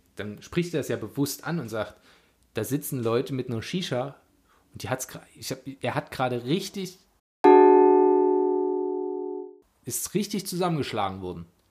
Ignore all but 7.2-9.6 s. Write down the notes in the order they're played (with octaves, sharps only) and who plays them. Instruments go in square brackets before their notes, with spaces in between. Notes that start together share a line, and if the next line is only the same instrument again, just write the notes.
[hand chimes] D4 F#4 G#4 F#5 A5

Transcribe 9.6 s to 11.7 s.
ist richtig zusammengeschlagen worden.